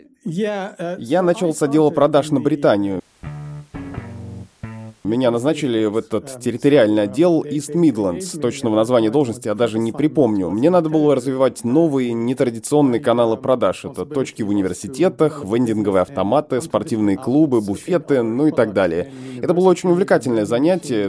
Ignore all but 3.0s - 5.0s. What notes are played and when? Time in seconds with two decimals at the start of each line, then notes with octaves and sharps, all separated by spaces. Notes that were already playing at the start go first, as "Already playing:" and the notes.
3.23 D2 D3
3.74 D#1 F2 C#4
3.97 F#2 A#2
4.63 A2